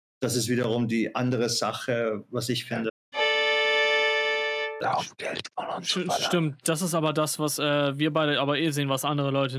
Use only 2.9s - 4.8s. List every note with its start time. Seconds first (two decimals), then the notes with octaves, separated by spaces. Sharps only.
3.15 A4 D5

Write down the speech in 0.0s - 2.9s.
das ist wiederum die andere Sache, was ich finde.